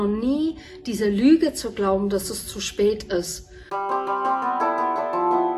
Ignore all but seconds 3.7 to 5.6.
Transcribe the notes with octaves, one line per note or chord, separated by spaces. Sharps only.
G3
C4 G4
G3
C4 G4
B3
E4 A4 D5
B3
E4 A4 D5
F3
B3 E4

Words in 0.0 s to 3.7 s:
und nie diese Lüge zu glauben, dass es zu spät ist,